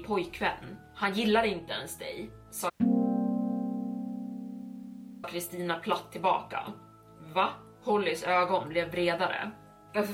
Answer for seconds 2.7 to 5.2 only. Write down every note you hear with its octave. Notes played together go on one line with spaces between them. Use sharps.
G3 A#3 C4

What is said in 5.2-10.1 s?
Kristina platt tillbaka. Va? Hollys ögon blev bredare. Varför